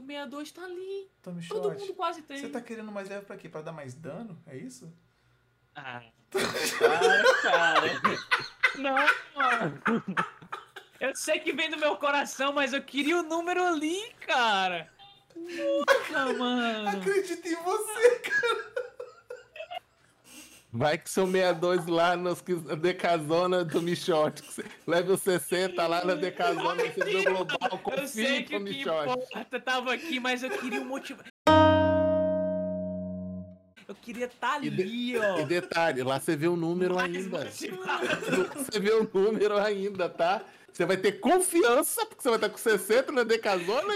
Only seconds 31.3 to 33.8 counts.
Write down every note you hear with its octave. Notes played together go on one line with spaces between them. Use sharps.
F#2 D#4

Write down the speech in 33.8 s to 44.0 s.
Eu queria estar de- ali, ó. E detalhe, lá você vê o número Mais ainda. motivado. Você vê o número ainda, tá? Você vai ter confiança, porque você vai estar com 60 na Decazona